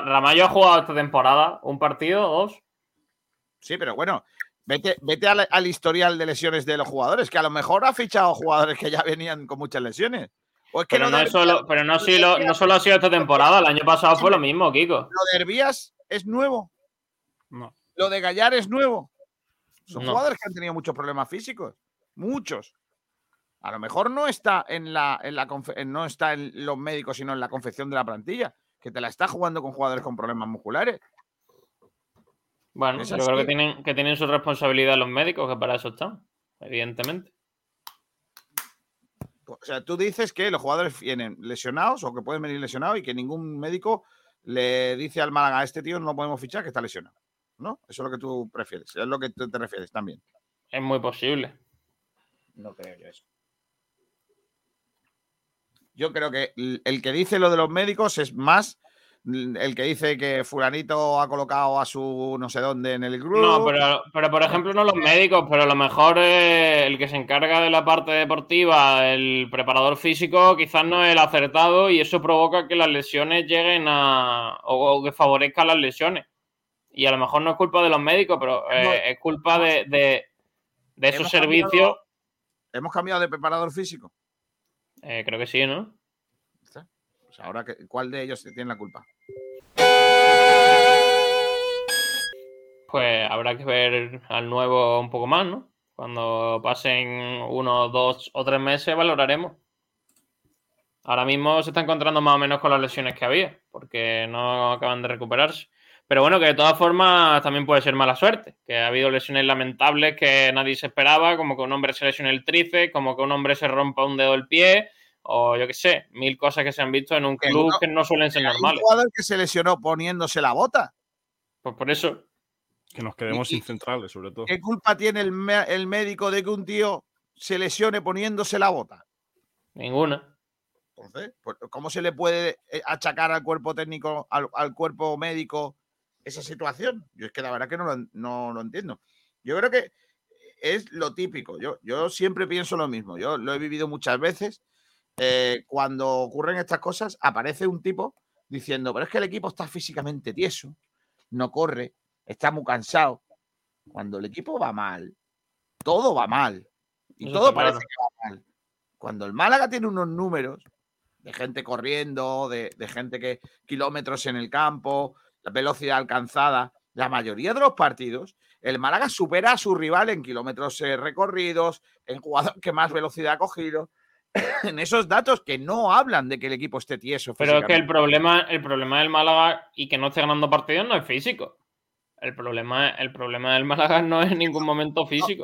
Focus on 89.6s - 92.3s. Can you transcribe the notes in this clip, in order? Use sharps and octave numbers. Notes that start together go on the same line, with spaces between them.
G#4 B4 F#5
G#6